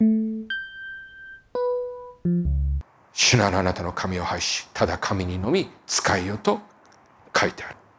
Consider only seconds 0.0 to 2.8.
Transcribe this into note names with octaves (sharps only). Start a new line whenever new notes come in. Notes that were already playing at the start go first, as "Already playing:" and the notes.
A3
G6
B4
F3
C#2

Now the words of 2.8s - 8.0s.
主なるあなたの神を拝し、ただ神にのみ使いよと書いてある。